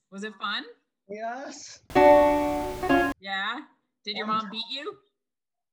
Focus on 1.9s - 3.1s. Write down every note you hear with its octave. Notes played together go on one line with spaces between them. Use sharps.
D4 F#4
F#4
C#4 F4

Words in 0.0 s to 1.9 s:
Was it fun? Yes.